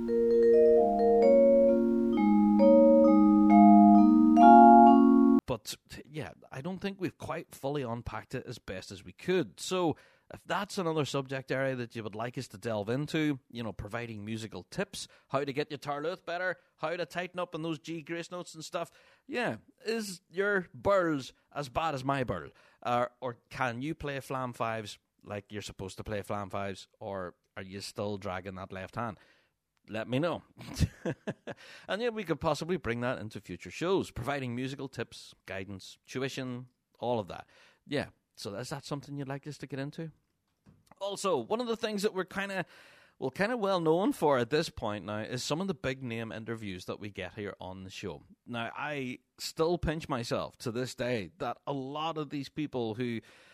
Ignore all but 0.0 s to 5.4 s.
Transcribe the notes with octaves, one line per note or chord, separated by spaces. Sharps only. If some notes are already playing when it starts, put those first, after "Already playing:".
Already playing: A#3 F4
A#4
A#3 F4 A#4
A#4
D#5
D#5
G#3 D#4 F5
A#4
A#3 C#4 F4 C#5
A#3 C#4 F4
G#3 D#4
A#3 D#4 C#5
G#3 D#4
G#3 D#4 F5
A#3 D#4
F5
A#3 C#4 F4 G#5
A#3 C#4 F4